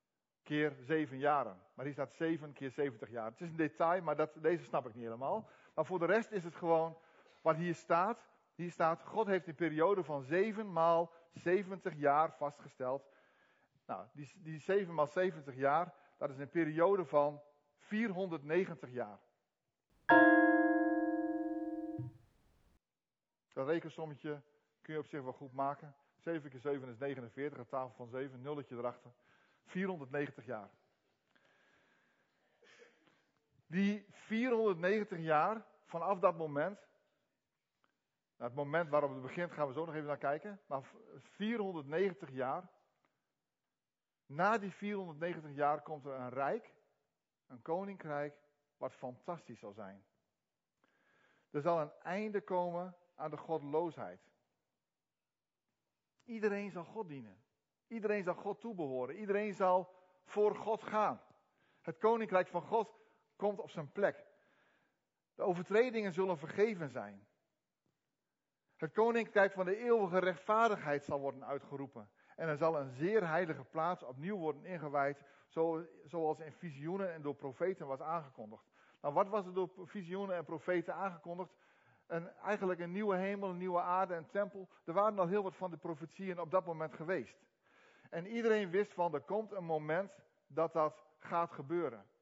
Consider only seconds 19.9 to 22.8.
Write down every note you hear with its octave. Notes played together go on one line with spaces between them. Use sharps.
D#4 E4 C5 F5 A#5 G#6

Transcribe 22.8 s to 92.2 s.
Dat rekensommetje kun je op zich wel goed maken. 7 keer 7 is 49, een tafel van 7, nulletje erachter. 490 jaar. Die 490 jaar, vanaf dat moment, het moment waarop het begint gaan we zo nog even naar kijken, maar 490 jaar, na die 490 jaar komt er een rijk, een koninkrijk, wat fantastisch zal zijn. Er zal een einde komen aan de godloosheid. Iedereen zal God dienen. Iedereen zal God toebehoren. Iedereen zal voor God gaan. Het koninkrijk van God komt op zijn plek. De overtredingen zullen vergeven zijn. Het koninkrijk van de eeuwige rechtvaardigheid zal worden uitgeroepen. En er zal een zeer heilige plaats opnieuw worden ingewijd, zoals in visioenen en door profeten was aangekondigd. Nou, wat was er door visioenen en profeten aangekondigd? Een, eigenlijk een nieuwe hemel, een nieuwe aarde, een tempel. Er waren al heel wat van de profetieën op dat moment geweest. En iedereen wist van, er komt een moment dat dat gaat gebeuren.